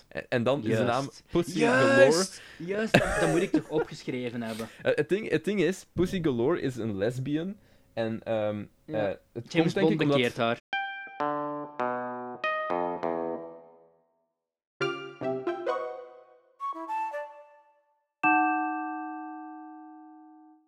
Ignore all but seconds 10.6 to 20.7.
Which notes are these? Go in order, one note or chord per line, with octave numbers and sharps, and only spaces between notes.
G5
D3
B2
D#5
F2
E2
C#3 F4 G4 D6 F6
B1 C3 G4 E5
F4 E5 G5
B4 C5 D#5 F#5 C#6
C#6
E4
A5
D5
D#4 F#5 A5 D6 G6 E7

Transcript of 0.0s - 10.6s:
En, en dan is de naam Pussy Galore. Juist, juist dat, dat moet ik toch opgeschreven hebben. Eh, het, ding, het ding is, Pussy Galore is een lesbian. En ehm, Ja. eh, James Bond omdat- bekeert haar.